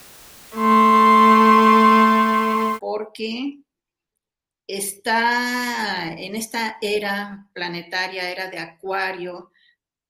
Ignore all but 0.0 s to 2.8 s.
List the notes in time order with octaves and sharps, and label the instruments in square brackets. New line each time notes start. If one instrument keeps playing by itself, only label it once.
[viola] A3 C6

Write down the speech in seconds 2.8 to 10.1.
Porque está en esta era planetaria, era de Acuario,